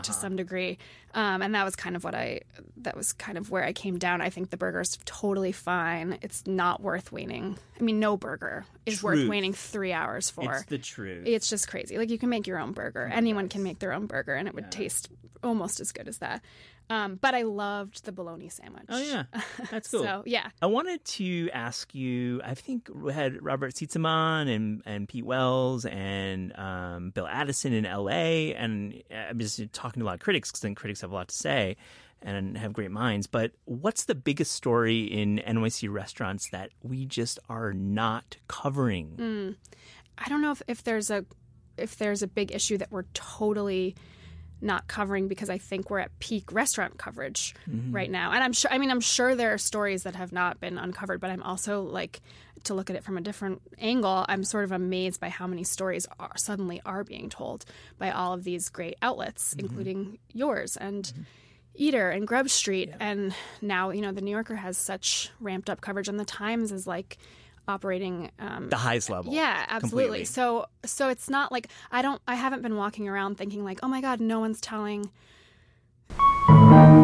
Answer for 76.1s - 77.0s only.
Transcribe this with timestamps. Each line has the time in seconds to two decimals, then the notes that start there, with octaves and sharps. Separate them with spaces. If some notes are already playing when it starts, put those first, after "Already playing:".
76.19 C#6
76.48 A2 D#3 A3 B5
76.70 A#3 D#4 G5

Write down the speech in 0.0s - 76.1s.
to some degree, um, and that was kind of what I that was kind of where I came down. I think the burger is totally fine. It's not worth waiting. I mean, no burger is worth Truth. waiting three hours for. It's the truth. It's just crazy. Like you can make your own burger. Anyone can make their own burger, and it would taste almost as good as that. Um, but I loved the bologna sandwich. oh yeah, that's cool. So yeah, I wanted to ask you. I think we had Robert Sietsema and and Pete Wells and um, Bill Addison in L.A. And I'm just talking to a lot of critics because then critics have a lot to say and have great minds. But what's the biggest story in NYC restaurants that we just are not covering? I don't know if, if there's a if there's a big issue that we're totally not covering because I think we're at peak restaurant coverage mm-hmm. right now. And I'm sure I mean I'm sure there are stories that have not been uncovered, but I'm also like to look at it from a different angle, I'm sort of amazed by how many stories are suddenly are being told by all of these great outlets, mm-hmm. including yours and mm-hmm. Eater and Grub Street. And now, you know, the New Yorker has such ramped up coverage and the Times is like operating um, The highest level. yeah, absolutely. completely. So so it's not like I don't I haven't been walking around thinking like, "Oh my god, no one's telling